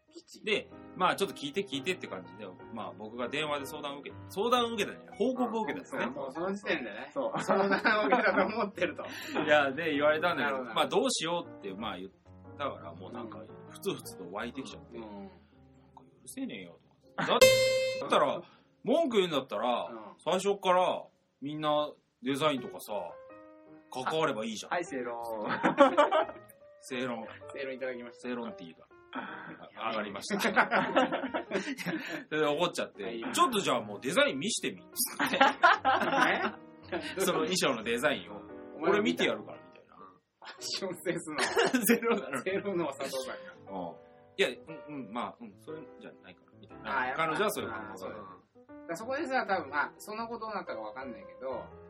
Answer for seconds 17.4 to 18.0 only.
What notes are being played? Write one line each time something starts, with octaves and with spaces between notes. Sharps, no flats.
C5